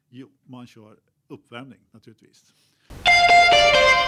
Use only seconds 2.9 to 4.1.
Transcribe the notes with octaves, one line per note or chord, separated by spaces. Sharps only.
F5
F5
D5
C5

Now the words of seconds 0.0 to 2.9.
Jo, man kör uppvärmning naturligtvis.